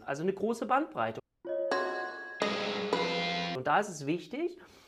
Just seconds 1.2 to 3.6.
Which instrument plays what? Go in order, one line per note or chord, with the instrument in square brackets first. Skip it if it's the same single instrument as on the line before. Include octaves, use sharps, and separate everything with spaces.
[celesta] F4 C#5 D#5
[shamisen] F#4 [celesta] F#5 C6 G#6
[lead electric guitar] G2 G#3 [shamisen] D#5
[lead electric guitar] F2 F4 [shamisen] B4